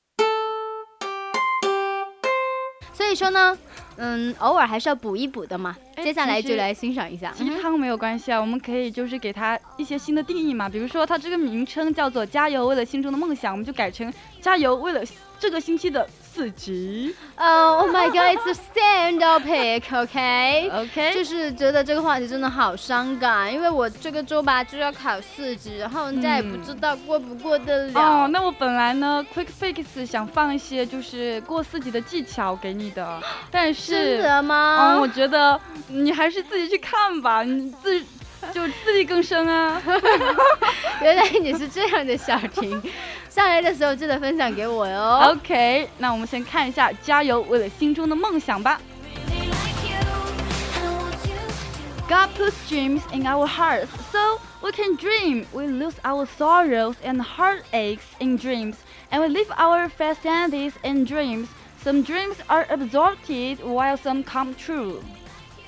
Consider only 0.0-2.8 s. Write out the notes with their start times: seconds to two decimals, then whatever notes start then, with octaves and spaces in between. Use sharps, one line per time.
0.19 A4
1.01 G4
1.34 C6
1.62 G4
2.24 C5